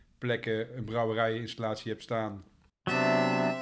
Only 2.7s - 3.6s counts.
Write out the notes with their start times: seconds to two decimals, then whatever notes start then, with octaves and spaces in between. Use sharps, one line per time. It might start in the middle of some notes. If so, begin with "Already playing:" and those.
2.87 C3 F#3 B3 C4 D4 E5